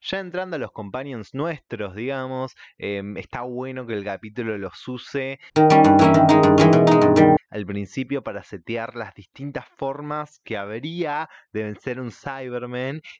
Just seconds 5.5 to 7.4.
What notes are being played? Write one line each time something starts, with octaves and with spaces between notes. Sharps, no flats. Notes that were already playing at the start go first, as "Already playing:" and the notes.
D#3
G3 C#4
G2
E3 A#3 C#4 E4
D#3
G#3 D#4
G2
E3 G#3 C#4
B2
G#3 D#4
G2
D#3 G3